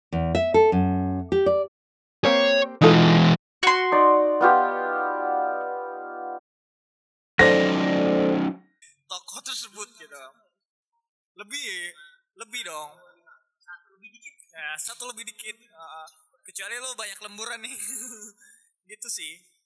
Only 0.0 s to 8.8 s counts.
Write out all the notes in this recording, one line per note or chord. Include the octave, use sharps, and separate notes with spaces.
E2
E5
A4
F#2
G4
D5
A#3 C4 G4 C#5
E3 G#3 D#4 F4 A4
F#4 C6
D#4 D5
B3 F4 G4
F#3 C#4 D#4 A4 C5 D5 A#6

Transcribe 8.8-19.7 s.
toko tersebut gitu. lebih lebih dong. Lebih dikit. Ya satu lebih dikit uh, kecuali lo banyak lemburan nih. Gitu sih.